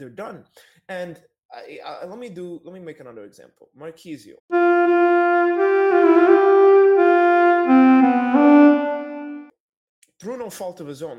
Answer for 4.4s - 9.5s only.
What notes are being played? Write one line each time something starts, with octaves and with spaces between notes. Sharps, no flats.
F4
F4
G4
F4
E4
F4
G4
F4
C4
B3
D4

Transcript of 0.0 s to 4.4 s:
They're done. And I, I, let me do. Let me make another example.